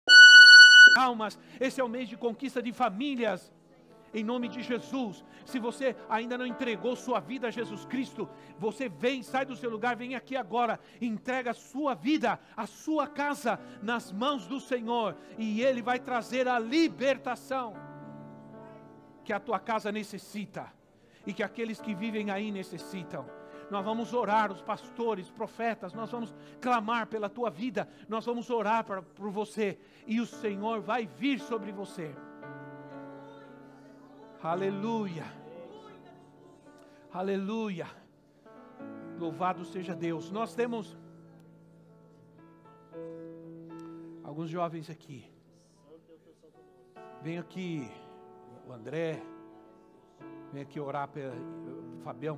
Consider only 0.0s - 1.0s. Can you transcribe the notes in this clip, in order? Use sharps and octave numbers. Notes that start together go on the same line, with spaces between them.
F#6